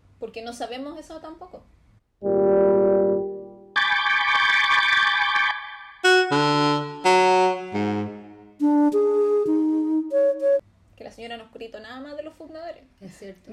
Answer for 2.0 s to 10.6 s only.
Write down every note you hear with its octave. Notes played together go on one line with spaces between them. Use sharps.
G#1 A#2 G3
G#5 B5 C#6 D6 G6 A6
F#4
D3
F#3
G#2
D4
G#4
D#4
C#5
C#5